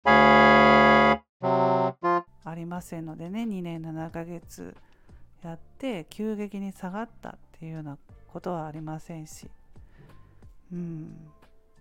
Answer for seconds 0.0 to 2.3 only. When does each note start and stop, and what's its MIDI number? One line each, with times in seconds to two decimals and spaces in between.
0.06 1.12 38
0.06 1.12 68
0.06 1.12 73
0.06 1.12 77
0.06 1.12 80
0.06 1.12 83
1.43 1.88 48
1.43 1.88 54
2.04 2.17 53
2.04 2.17 65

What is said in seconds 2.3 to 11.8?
ありませんのでね。2年7ヶ月 やって急激に下がったっていうようなことはありませんし。うん。